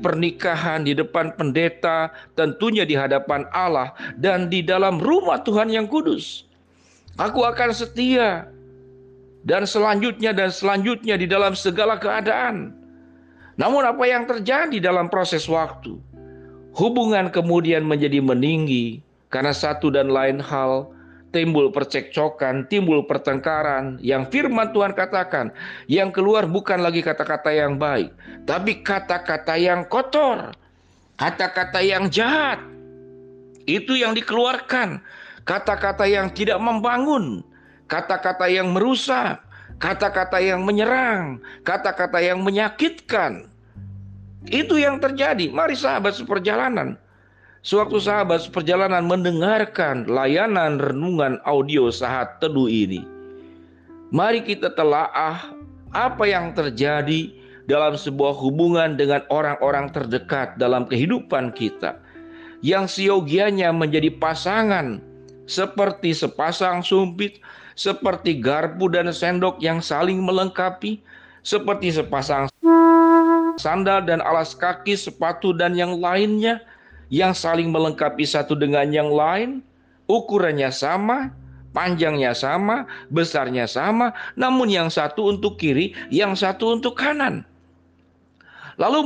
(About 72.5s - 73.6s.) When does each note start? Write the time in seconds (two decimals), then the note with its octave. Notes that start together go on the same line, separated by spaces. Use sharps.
72.63 E4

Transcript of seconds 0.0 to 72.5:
pernikahan di depan pendeta, tentunya di hadapan Allah dan di dalam rumah Tuhan yang kudus. Aku akan setia dan selanjutnya dan selanjutnya di dalam segala keadaan. Namun apa yang terjadi dalam proses waktu? Hubungan kemudian menjadi meninggi karena satu dan lain hal timbul percekcokan, timbul pertengkaran yang firman Tuhan katakan, yang keluar bukan lagi kata-kata yang baik, tapi kata-kata yang kotor, kata-kata yang jahat. Itu yang dikeluarkan kata-kata yang tidak membangun, kata-kata yang merusak, kata-kata yang menyerang, kata-kata yang menyakitkan. Itu yang terjadi. Mari sahabat seperjalanan. Sewaktu sahabat seperjalanan mendengarkan layanan renungan audio saat teduh ini. Mari kita telaah apa yang terjadi dalam sebuah hubungan dengan orang-orang terdekat dalam kehidupan kita. Yang siogianya menjadi pasangan seperti sepasang sumpit, seperti garpu dan sendok yang saling melengkapi, seperti sepasang